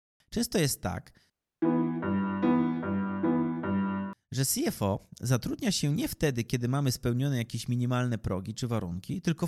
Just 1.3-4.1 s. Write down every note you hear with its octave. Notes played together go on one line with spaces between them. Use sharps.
E3 B3
G2
E3 B3
G2
E3 B3
G2